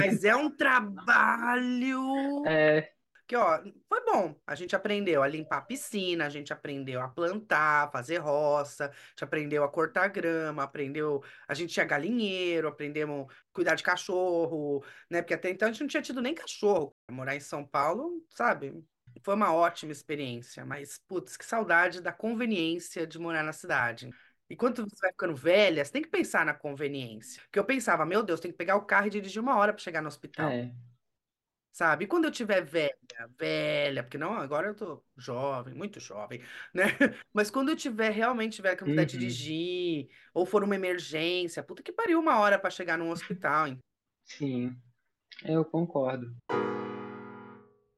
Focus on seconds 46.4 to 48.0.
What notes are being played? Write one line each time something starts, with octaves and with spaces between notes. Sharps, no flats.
G#2 B2 G#4 A#4 B4 B5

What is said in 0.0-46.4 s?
Mas é um trabalho É, que, ó, foi bom. A gente aprendeu a limpar a piscina, a gente aprendeu a plantar, fazer roça, a gente aprendeu a cortar grama, aprendeu. A gente tinha galinheiro, aprendemos a cuidar de cachorro, né? Porque até então a gente não tinha tido nem cachorro. Morar em São Paulo, sabe? Foi uma ótima experiência, mas, putz, que saudade da conveniência de morar na cidade. E quando você vai ficando velha, você tem que pensar na conveniência. Porque eu pensava, meu Deus, tem que pegar o carro e dirigir uma hora para chegar no hospital. é. Sabe? E quando eu tiver velha, velha, porque não, agora eu tô jovem, muito jovem, né? Mas quando eu tiver realmente tiver que puder Uhum, dirigir, ou for uma emergência, puta que pariu uma hora pra chegar num hospital. hein? sim, eu concordo.